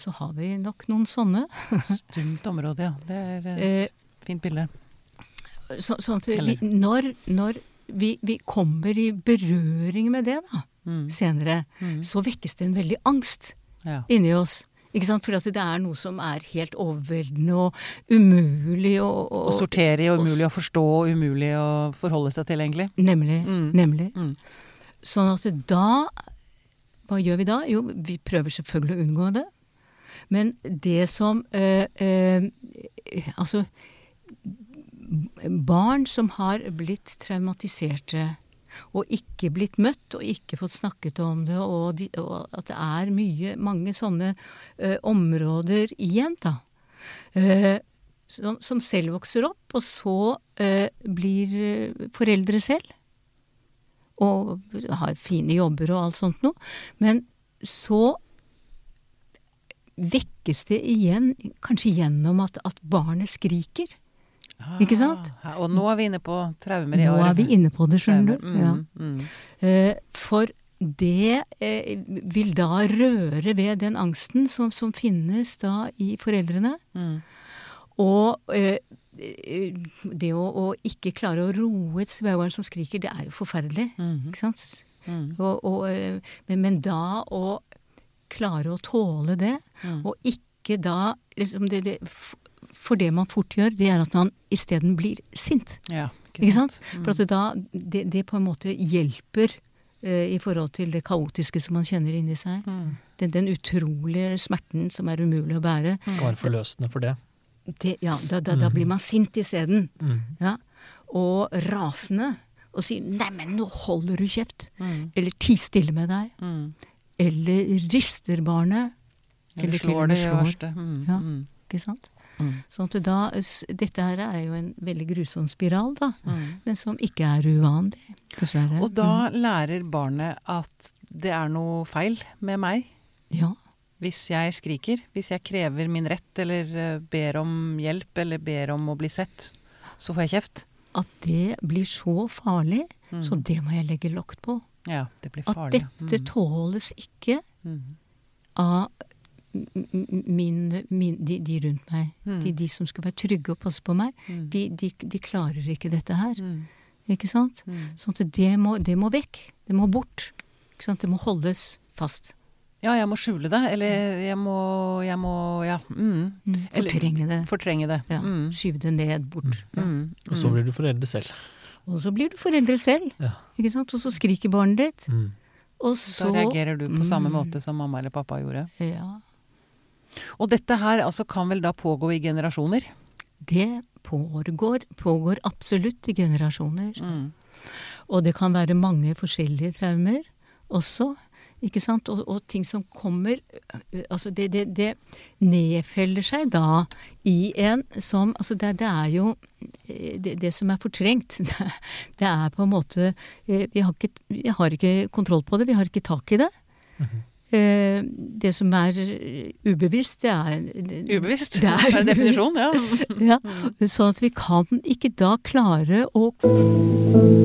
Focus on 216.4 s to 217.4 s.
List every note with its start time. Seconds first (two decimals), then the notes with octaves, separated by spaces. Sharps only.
216.43 A2 B4
216.59 E3
216.74 E3
216.90 A2
217.07 A2
217.14 A3
217.22 E3